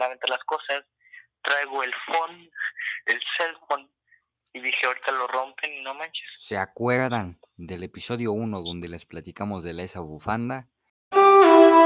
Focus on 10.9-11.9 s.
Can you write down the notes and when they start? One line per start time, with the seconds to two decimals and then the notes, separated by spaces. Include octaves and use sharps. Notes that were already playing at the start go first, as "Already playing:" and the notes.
11.14 G4
11.43 E4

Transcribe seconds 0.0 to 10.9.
aventar las cosas, traigo el phone, el cell phone, y dije, ahorita lo rompen y no manches. ¿Se acuerdan del episodio 1 donde les platicamos de la esa bufanda?